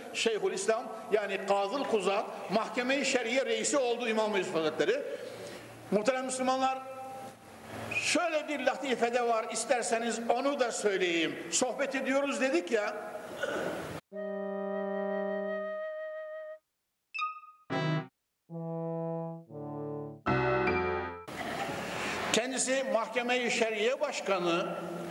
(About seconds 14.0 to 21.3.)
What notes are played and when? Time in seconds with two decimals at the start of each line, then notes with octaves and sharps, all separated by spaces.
14.13 G3 D#5
17.15 D#6 E7
17.70 C3 D#3 F#3 C4 E4
18.51 E3
19.49 A2 D3
20.26 C2 G3 F#4 E6
20.67 F2 D7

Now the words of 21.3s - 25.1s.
kendisi Mahkeme-i Şeriye Başkanı